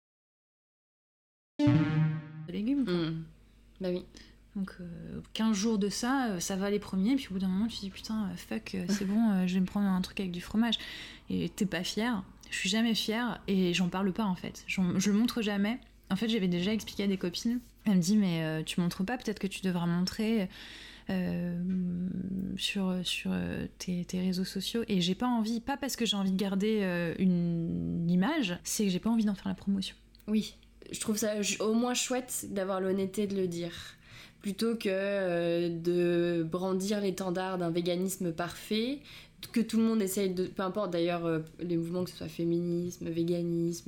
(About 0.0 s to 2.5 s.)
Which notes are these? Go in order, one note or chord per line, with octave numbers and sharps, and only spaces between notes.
D4
B2
D#3